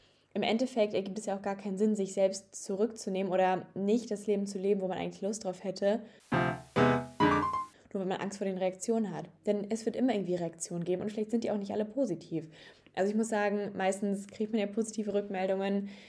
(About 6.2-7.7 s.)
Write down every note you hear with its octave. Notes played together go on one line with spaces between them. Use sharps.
D2 C3 F3
E2 C3 G#3 B3
F2 D3 G#3 B5
D6
C6
C6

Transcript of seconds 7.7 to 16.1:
nur wenn man Angst vor den Reaktionen hat. Denn es wird immer irgendwie Reaktionen geben und vielleicht sind die auch nicht alle positiv. Also ich muss sagen, meistens kriegt man ja positive Rückmeldungen,